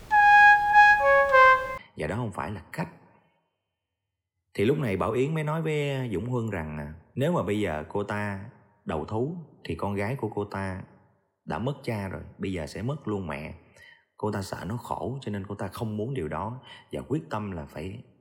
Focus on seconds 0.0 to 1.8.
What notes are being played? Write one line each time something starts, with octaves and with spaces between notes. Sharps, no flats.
G#5
G#5
C#5
C5